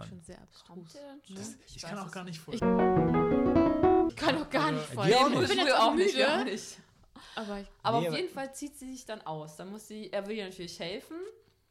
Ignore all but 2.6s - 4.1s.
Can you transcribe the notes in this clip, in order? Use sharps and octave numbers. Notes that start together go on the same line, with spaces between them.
F#3 A#3
F#4
E3 A#3
B3
G#4
A#3
B3 C#4
C#4 F#4
E4
D#4 E4
E4 F#4